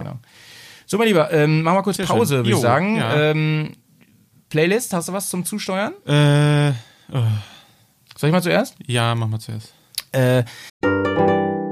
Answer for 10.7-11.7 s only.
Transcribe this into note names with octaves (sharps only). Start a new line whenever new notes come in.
G2 A#4
D5
E3 G3
D5